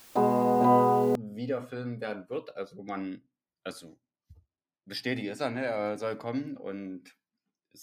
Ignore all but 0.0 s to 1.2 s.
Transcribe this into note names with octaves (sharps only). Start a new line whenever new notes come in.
B2 G#3 B3
B2 G#3 B3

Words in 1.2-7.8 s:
wie der Film werden wird. Also man, also bestätigt ist er, ne? Er soll kommen und